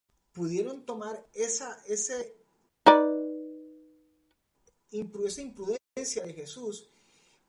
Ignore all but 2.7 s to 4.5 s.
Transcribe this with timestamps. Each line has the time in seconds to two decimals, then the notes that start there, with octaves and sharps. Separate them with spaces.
2.86 D#4 B4 D5